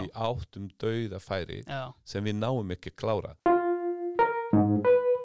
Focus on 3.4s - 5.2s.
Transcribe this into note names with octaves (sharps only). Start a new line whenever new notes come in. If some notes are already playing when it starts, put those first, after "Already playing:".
F4
A#4
G#2
B4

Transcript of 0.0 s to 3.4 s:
við áttum dauða færi Já, sem við náum ekki klára.